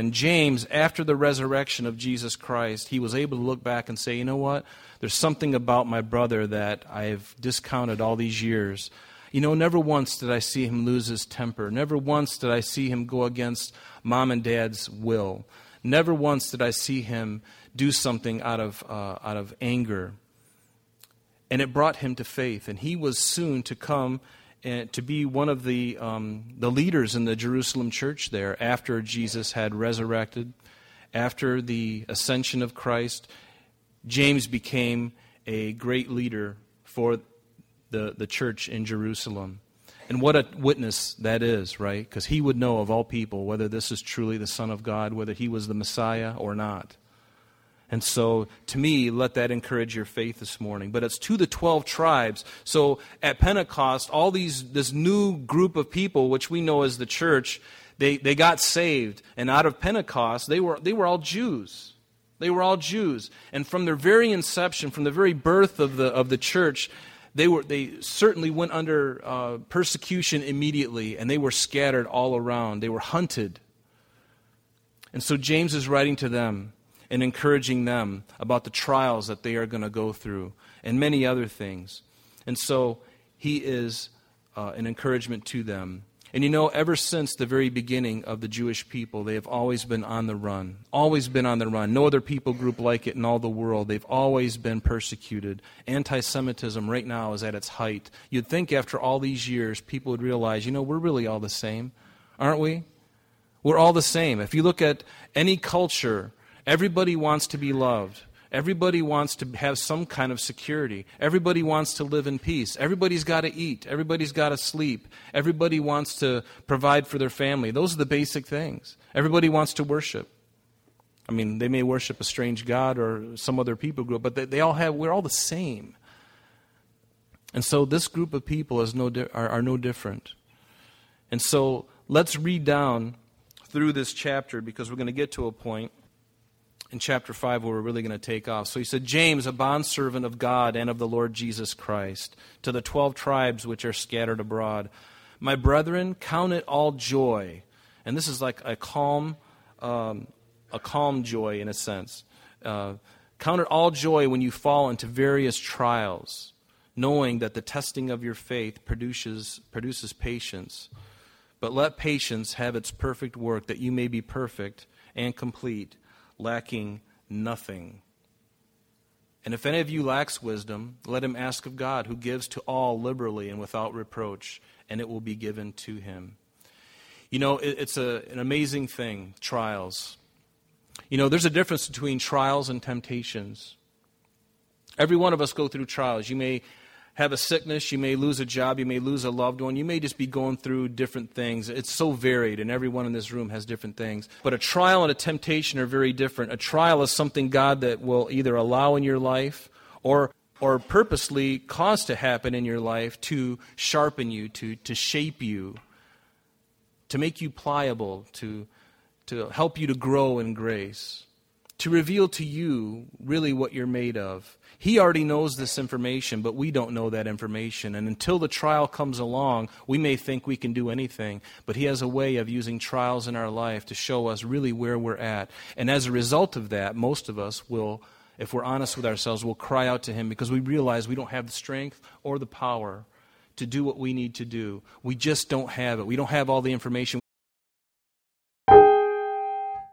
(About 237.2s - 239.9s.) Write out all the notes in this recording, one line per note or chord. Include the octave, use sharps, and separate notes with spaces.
G#4 G5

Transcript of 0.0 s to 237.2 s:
And James, after the resurrection of Jesus Christ, he was able to look back and say, you know what? There's something about my brother that I've discounted all these years. You know, never once did I see him lose his temper. Never once did I see him go against mom and dad's will. Never once did I see him do something out of, uh, out of anger. And it brought him to faith. And he was soon to come to be one of the, um, the leaders in the Jerusalem church there after Jesus had resurrected, after the ascension of Christ. James became a great leader for the, the church in Jerusalem. And what a witness that is, right? Because he would know of all people whether this is truly the Son of God, whether he was the Messiah or not. And so, to me, let that encourage your faith this morning. But it's to the 12 tribes. So, at Pentecost, all these, this new group of people, which we know as the church, they, they got saved. And out of Pentecost, they were, they were all Jews. They were all Jews. And from their very inception, from the very birth of the, of the church, they, were, they certainly went under uh, persecution immediately, and they were scattered all around. They were hunted. And so James is writing to them and encouraging them about the trials that they are going to go through and many other things. And so he is uh, an encouragement to them. And you know, ever since the very beginning of the Jewish people, they have always been on the run. Always been on the run. No other people group like it in all the world. They've always been persecuted. Anti Semitism right now is at its height. You'd think after all these years, people would realize, you know, we're really all the same, aren't we? We're all the same. If you look at any culture, everybody wants to be loved. Everybody wants to have some kind of security. Everybody wants to live in peace. Everybody's got to eat. Everybody's got to sleep. Everybody wants to provide for their family. Those are the basic things. Everybody wants to worship. I mean, they may worship a strange God or some other people group, but they, they all have, we're all the same. And so this group of people is no di- are, are no different. And so let's read down through this chapter because we're going to get to a point in chapter 5 where we're really going to take off. So he said, James, a bondservant of God and of the Lord Jesus Christ, to the twelve tribes which are scattered abroad. My brethren, count it all joy. And this is like a calm, um, a calm joy in a sense. Uh, count it all joy when you fall into various trials, knowing that the testing of your faith produces, produces patience. But let patience have its perfect work, that you may be perfect and complete lacking nothing. And if any of you lacks wisdom, let him ask of God, who gives to all liberally and without reproach, and it will be given to him. You know, it's a, an amazing thing, trials. You know, there's a difference between trials and temptations. Every one of us go through trials. You may have a sickness, you may lose a job, you may lose a loved one, you may just be going through different things. It's so varied, and everyone in this room has different things. But a trial and a temptation are very different. A trial is something God that will either allow in your life or or purposely cause to happen in your life to sharpen you, to, to shape you, to make you pliable, to, to help you to grow in grace, to reveal to you really what you're made of. He already knows this information, but we don't know that information. And until the trial comes along, we may think we can do anything. But He has a way of using trials in our life to show us really where we're at. And as a result of that, most of us will, if we're honest with ourselves, will cry out to Him because we realize we don't have the strength or the power to do what we need to do. We just don't have it. We don't have all the information.